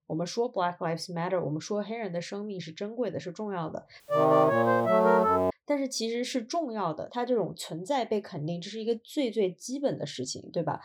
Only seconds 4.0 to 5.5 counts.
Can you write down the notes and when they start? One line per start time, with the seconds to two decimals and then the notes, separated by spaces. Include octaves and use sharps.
4.11 C3 D#3 D5
4.30 D5
4.48 A#2 C#5
4.66 C5
4.85 F#3 A3 E5
5.04 A#4
5.22 F#2 A4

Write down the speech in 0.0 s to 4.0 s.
我们说 Black Lives Matter，我们说黑人的生命是珍贵的，是重要的，